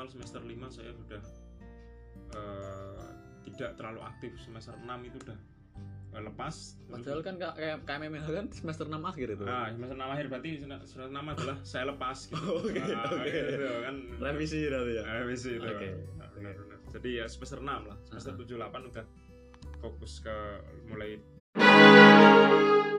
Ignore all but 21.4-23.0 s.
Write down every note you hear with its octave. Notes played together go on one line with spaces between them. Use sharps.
D#3 G#3 C#4 B4
A#4
G#4